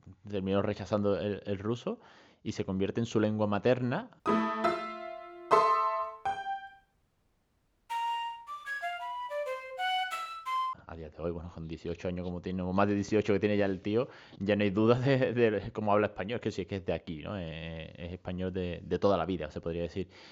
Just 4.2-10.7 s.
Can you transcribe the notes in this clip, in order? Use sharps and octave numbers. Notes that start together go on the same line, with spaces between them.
A3 E4 D#6
F4 E5 E6
A4 E5 C6 D#6
G5
A#5
D6
G#6
F5
B5
D5
C5
F#5
E6
C6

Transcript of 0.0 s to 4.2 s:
terminó rechazando el, ruso y se convierte en su lengua materna.